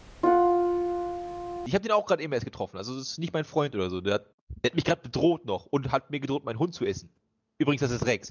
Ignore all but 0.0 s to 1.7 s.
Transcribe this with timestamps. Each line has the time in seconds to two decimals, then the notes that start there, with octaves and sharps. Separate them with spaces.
0.23 F4 F#5